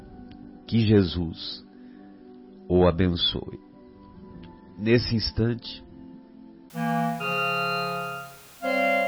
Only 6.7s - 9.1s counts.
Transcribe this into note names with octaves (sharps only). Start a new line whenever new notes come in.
E3 A#3
C#3 F3 D#6 F6
G3 C4 C5 C#5 F5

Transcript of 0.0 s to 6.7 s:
Que Jesus o abençoe. Nesse instante,